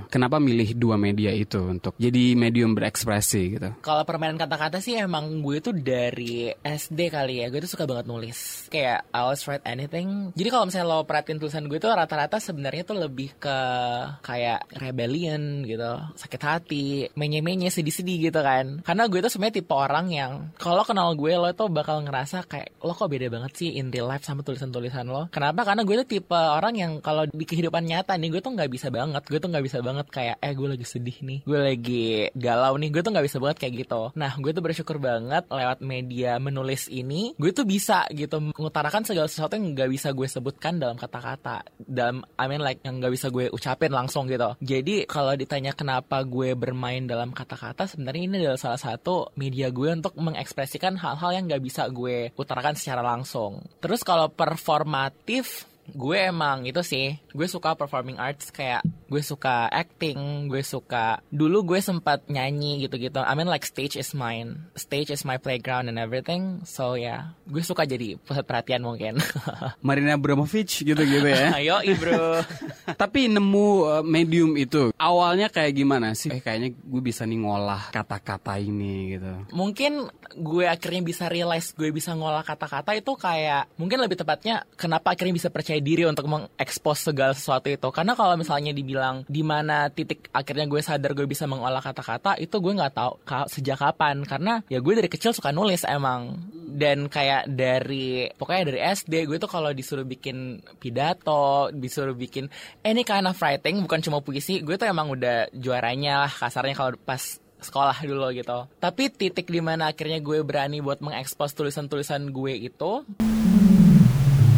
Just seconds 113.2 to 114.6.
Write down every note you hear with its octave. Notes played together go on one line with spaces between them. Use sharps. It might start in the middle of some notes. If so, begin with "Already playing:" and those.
Already playing: A3
F#3
G#3
F#3
E3
D3
B2
C#3
C#3
A2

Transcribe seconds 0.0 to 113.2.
Kenapa milih dua media itu untuk jadi medium berekspresi gitu? Kalau permainan kata-kata sih emang gue tuh dari SD kali ya. Gue tuh suka banget nulis. Kayak I always write anything. Jadi kalau misalnya lo perhatiin tulisan gue tuh rata-rata sebenarnya tuh lebih ke kayak rebellion gitu, sakit hati, menye-menye, sedih-sedih gitu kan. Karena gue tuh sebenarnya tipe orang yang kalau kenal gue lo tuh bakal ngerasa kayak lo kok beda banget sih in real life sama tulisan-tulisan lo. Kenapa? Karena gue tuh tipe orang yang kalau di kehidupan nyata nih gue tuh nggak bisa banget. Gue tuh nggak bisa banget kayak eh gue lagi sedih nih, gue lagi galau nih. Gue tuh nggak bisa banget kayak gitu. Nah gue tuh bersyukur banget lewat media menulis ini, gue tuh bisa gitu mengutarakan segala sesuatu yang nggak bisa gue sebutkan dalam kata-kata. Dalam I mean like yang nggak bisa gue ucapin langsung gitu. Jadi kalau ditanya kenapa gue bermain dalam kata-kata, sebenarnya ini adalah salah satu media gue untuk mengekspresikan hal-hal yang nggak bisa gue utarakan secara langsung. Terus kalau performatif, gue emang itu sih, gue suka performing arts kayak gue suka acting, gue suka dulu gue sempat nyanyi gitu-gitu. I mean like stage is mine, stage is my playground and everything. So ya, yeah, gue suka jadi pusat perhatian mungkin. Marina Abramovic gitu-gitu ya. Ayo, bro. Tapi nemu uh, medium itu awalnya kayak gimana sih? Eh kayaknya gue bisa nih ngolah kata-kata ini gitu. Mungkin gue akhirnya bisa realize gue bisa ngolah kata-kata itu kayak mungkin lebih tepatnya kenapa akhirnya bisa percaya diri untuk mengekspos segala sesuatu itu. Karena kalau misalnya dibilang di mana titik akhirnya gue sadar gue bisa mengolah kata-kata itu gue nggak tahu ka sejak kapan. Karena ya gue dari kecil suka nulis emang dan kayak dari pokoknya dari SD gue tuh kalau disuruh bikin pidato, disuruh bikin any kind of writing bukan cuma puisi, gue tuh emang udah juaranya lah kasarnya kalau pas sekolah dulu gitu. Tapi titik di mana akhirnya gue berani buat mengekspos tulisan-tulisan gue itu